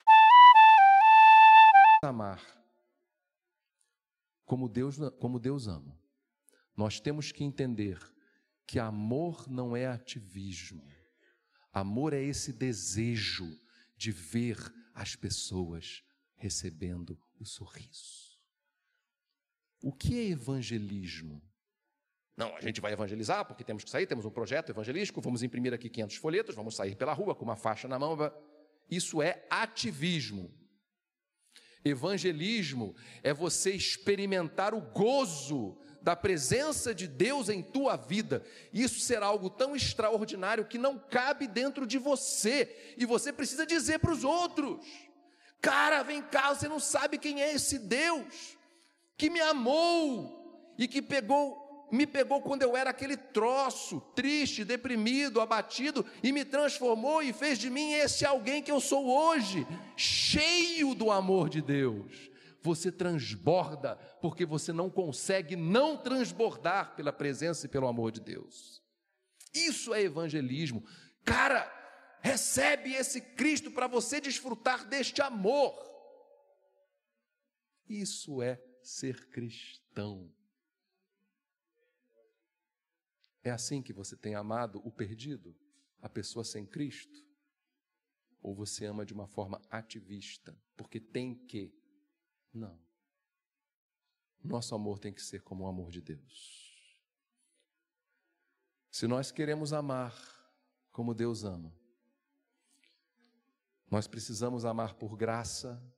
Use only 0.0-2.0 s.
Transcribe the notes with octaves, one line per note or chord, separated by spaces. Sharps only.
A5
B5
A5
G5
A5
G5
A5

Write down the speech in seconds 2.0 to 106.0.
amar como Deus, como Deus ama, nós temos que entender que amor não é ativismo. Amor é esse desejo de ver as pessoas recebendo o sorriso. O que é evangelismo? Não, a gente vai evangelizar porque temos que sair, temos um projeto evangelístico, vamos imprimir aqui 500 folhetos, vamos sair pela rua com uma faixa na mão. Isso é ativismo. Evangelismo é você experimentar o gozo da presença de Deus em tua vida. Isso será algo tão extraordinário que não cabe dentro de você e você precisa dizer para os outros: Cara, vem cá, você não sabe quem é esse Deus que me amou e que pegou me pegou quando eu era aquele troço, triste, deprimido, abatido, e me transformou e fez de mim esse alguém que eu sou hoje, cheio do amor de Deus. Você transborda, porque você não consegue não transbordar pela presença e pelo amor de Deus. Isso é evangelismo. Cara, recebe esse Cristo para você desfrutar deste amor. Isso é ser cristão. É assim que você tem amado o perdido, a pessoa sem Cristo? Ou você ama de uma forma ativista, porque tem que? Não. Nosso amor tem que ser como o amor de Deus. Se nós queremos amar como Deus ama, nós precisamos amar por graça